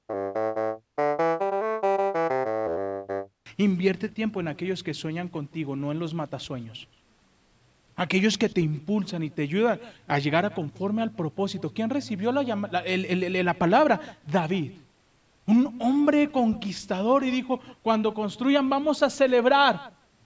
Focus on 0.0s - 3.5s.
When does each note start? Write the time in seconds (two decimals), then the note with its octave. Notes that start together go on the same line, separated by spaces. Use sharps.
0.09 A2
0.14 G2
0.35 A2
0.56 A2
0.98 D3
1.19 E3
1.40 G3
1.51 G3
1.61 A3
1.83 G3
1.98 G3
2.14 E3
2.30 C3
2.45 A2
2.67 E2
2.77 G2
3.09 G2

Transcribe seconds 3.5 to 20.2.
Invierte tiempo en aquellos que sueñan contigo, no en los matasueños. Aquellos que te impulsan y te ayudan a llegar a conforme al propósito. ¿Quién recibió la, la palabra? David. Un hombre conquistador y dijo, cuando construyan vamos a celebrar.